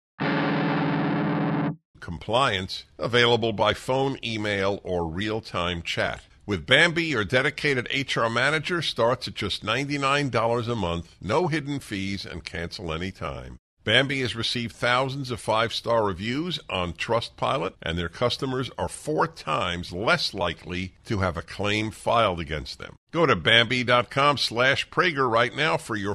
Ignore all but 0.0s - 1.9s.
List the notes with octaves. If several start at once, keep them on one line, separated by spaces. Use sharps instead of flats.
F#2 D3 E3 F3 G#3 C#4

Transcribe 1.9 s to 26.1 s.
compliance, available by phone, email, or real time chat. With Bambee, your dedicated HR manager starts at just $99 a month, no hidden fees, and cancel anytime. Bambee has received thousands of five star reviews on Trustpilot, and their customers are four times less likely to have a claim filed against them. Go to Bambee.com slash Prager right now for your